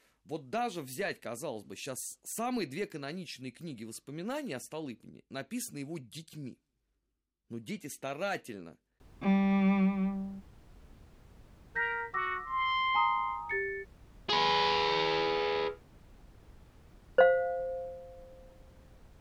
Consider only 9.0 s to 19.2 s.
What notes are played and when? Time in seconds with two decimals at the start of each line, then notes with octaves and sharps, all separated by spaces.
9.22 G3
11.76 A#4 G6 A#6 B6
12.14 F#4 D6 E6 A#6
12.47 C6
12.94 G#5 A#5 D#6
13.49 G4 A6 C#7
14.30 G#4 B4
17.18 C5 F5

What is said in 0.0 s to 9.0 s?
Вот даже взять, казалось бы, сейчас самые две каноничные книги воспоминаний о Столыпине написаны его детьми. Но дети старательно.